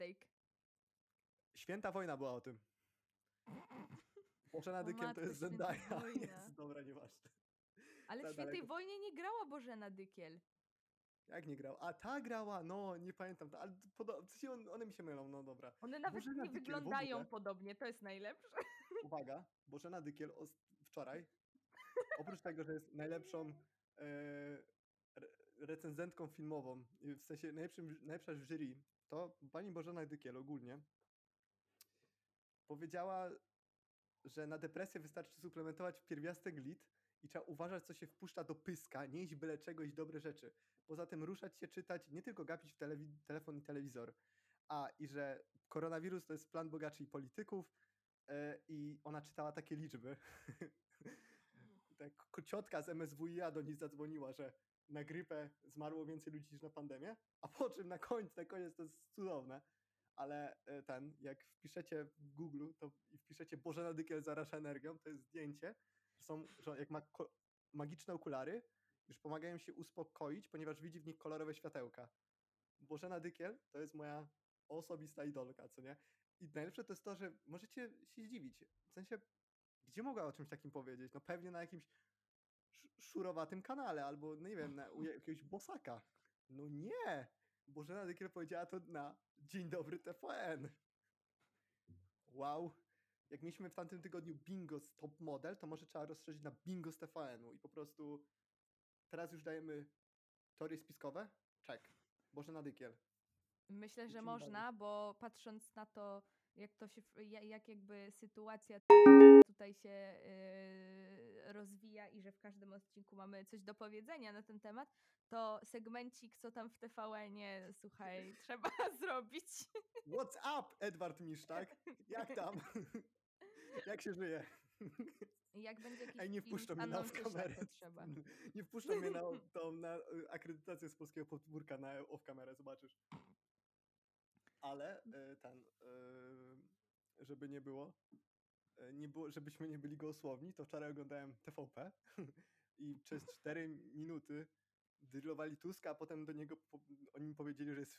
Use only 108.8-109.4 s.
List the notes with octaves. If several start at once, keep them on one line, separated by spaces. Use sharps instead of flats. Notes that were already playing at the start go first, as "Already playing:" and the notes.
G#4 A#5
C#4
G#4